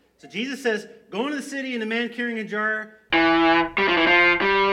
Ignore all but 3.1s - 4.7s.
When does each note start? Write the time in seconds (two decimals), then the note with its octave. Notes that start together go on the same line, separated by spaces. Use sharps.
3.14 E3
3.78 G3
3.88 F3
3.97 E3
4.07 F3
4.41 G3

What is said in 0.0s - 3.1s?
So Jesus says, Go into the city, and a man carrying a jar